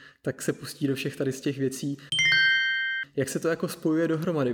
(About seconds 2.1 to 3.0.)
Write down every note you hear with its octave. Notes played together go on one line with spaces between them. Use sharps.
G7
C7
A#6
G6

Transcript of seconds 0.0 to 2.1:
tak se pustí do všech tady z těch věcí.